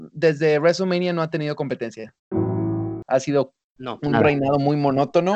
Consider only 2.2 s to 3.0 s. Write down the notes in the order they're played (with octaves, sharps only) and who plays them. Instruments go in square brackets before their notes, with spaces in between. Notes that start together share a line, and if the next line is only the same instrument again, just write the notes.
[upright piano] A1 A2 F#3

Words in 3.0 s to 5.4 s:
Ha sido un reinado muy monótono.